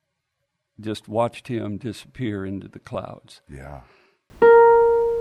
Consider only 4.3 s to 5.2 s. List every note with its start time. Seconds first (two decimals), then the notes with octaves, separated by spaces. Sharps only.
4.42 A#4